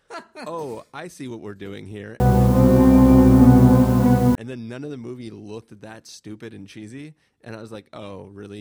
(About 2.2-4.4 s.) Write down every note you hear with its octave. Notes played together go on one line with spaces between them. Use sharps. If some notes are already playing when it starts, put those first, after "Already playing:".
Already playing: C2 B2 B3
C4
B3
C4
B3